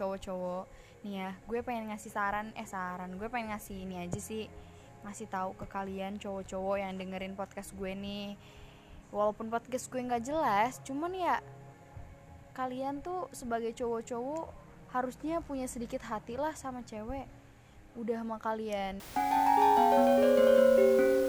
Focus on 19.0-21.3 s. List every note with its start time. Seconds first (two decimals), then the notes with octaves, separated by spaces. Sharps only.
19.16 C#4 F#5 G#5
19.31 C#4 G5 A5
19.46 G#5 A#5
19.57 G#4 G5 A5
19.77 B3 F5 G5
19.92 C#5
19.97 B3
20.07 C#5
20.18 G#4 C5 D5
20.37 A#3 C5
20.47 C#5
20.56 A#3 C5
20.78 G4
20.99 C#4